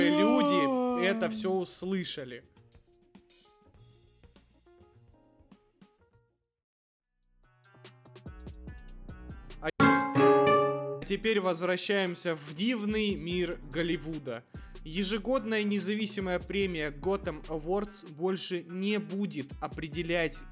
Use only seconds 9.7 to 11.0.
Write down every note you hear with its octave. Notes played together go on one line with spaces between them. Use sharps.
C#4 C5
C#3 D4 G#4
D5